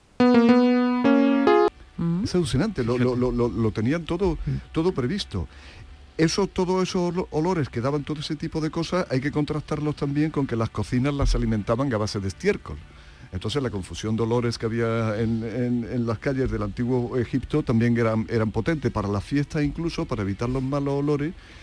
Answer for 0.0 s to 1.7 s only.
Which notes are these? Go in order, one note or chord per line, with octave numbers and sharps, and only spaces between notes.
B3
A#3
B3
A#3 C#4
F4 G#4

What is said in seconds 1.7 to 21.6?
Mm. Es alucinante, lo, lo- lo- lo- lo tenían todo, todo previsto. Eso, todos esos olo- olores que daban todo ese tipo de cosas, hay que contrastarlos también con que las cocinas las alimentaban a base de estiércol. Entonces la confusión de olores que había en, en- en las calles del antiguo Egipto también eran, eran potentes para las fiestas incluso, para evitar los malos olores.